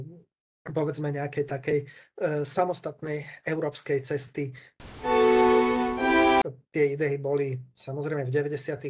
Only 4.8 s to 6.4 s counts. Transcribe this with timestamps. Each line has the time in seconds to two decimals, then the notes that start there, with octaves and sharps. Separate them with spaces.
5.05 B3 F#4 A4 A5
5.99 C4 E4 G4 G5